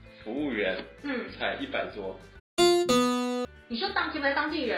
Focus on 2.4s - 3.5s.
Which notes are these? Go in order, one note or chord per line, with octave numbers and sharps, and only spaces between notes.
F4
B3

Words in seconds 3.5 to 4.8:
你说当地的当地人？